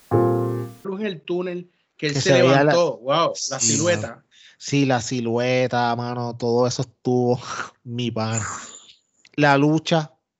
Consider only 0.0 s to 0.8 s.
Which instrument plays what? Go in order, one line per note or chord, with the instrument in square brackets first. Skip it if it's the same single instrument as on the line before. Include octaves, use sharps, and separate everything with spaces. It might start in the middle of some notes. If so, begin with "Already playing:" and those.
[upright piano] A#2 G3 C4 F4 A4